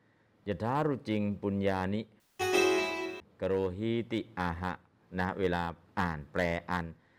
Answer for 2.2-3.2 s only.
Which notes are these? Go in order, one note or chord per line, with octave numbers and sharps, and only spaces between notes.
F#4 G#4 F#5
C#4 E4 F#4 G#4 C5 E5
E4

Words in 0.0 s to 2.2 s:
ยถารุจริงปุญญานิ